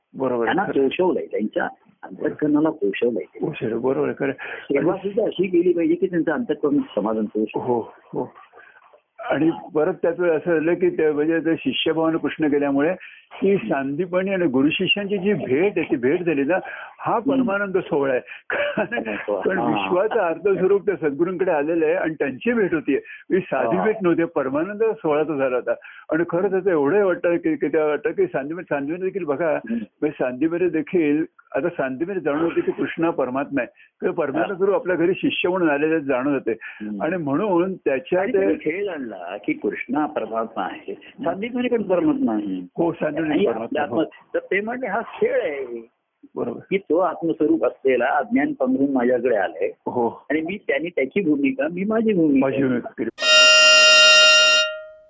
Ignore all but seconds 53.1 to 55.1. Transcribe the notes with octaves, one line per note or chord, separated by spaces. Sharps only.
D#5 F6